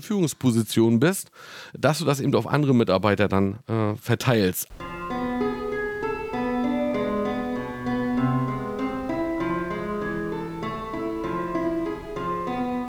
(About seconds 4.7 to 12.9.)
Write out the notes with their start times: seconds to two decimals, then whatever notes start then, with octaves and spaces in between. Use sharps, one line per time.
4.80 F3
5.10 B3
5.40 G#4
5.72 G#4
6.03 A4
6.33 B3
6.64 D4
6.94 G#3
7.25 B3
7.56 B2
7.86 B3
8.17 C3
8.48 G#3
8.79 C4
9.09 E4
9.40 F3
9.70 G#3
10.01 E3
10.32 A4
10.63 A3
10.93 E4
11.24 F3
11.55 E4
11.86 G#4
12.16 F3
12.47 B3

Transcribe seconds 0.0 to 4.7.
Führungsposition bist, dass du das eben auf andere Mitarbeiter dann äh, äh, verteilst.